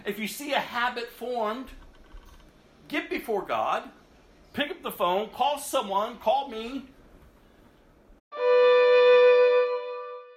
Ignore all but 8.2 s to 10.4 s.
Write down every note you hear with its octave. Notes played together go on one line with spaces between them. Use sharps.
B4 D5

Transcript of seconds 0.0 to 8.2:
If you see a habit formed, get before God pick up the phone, call someone, call me.